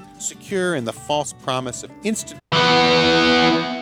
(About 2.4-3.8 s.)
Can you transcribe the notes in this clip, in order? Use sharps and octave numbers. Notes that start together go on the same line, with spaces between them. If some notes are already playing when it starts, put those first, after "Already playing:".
E3 B3